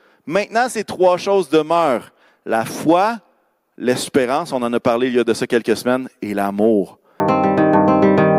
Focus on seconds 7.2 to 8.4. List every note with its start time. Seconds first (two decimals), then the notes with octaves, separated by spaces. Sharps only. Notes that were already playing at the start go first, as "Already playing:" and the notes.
Already playing: G2 D#3
7.28 C4
7.43 G3
7.57 D#3
7.73 G2
7.88 C4
8.02 G3
8.18 D#3